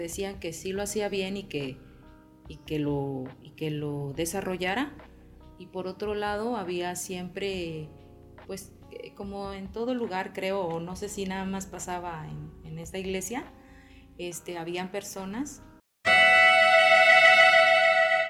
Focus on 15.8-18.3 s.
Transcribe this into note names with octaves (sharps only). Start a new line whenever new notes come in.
E5 F#5